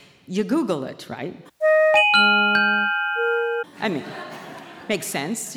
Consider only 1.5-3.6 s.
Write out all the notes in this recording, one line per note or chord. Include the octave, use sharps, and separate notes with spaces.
D#5
G#5 D#7 F#7
G#3 F6 F#7
G6
A#4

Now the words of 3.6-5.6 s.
I mean, makes sense.